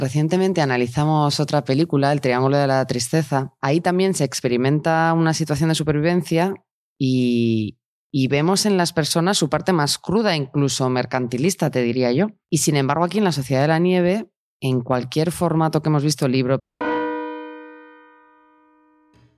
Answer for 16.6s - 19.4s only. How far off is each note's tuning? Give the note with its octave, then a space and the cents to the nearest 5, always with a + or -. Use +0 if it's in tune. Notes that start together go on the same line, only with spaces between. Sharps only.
D#4 -25 B4 -30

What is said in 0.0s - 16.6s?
recientemente analizamos otra película, El Triángulo de la Tristeza. Ahí también se experimenta una situación de supervivencia y, y vemos en las personas su parte más cruda, incluso mercantilista, te diría yo. Y sin embargo, aquí en la Sociedad de la Nieve, en cualquier formato que hemos visto, libro,